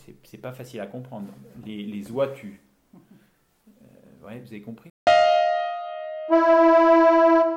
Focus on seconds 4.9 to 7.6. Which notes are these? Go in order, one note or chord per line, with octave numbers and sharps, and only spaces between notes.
D#5 F5
E4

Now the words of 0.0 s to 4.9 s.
c'est pas facile à comprendre. Les, les oies tuent. Ouais, vous avez compris?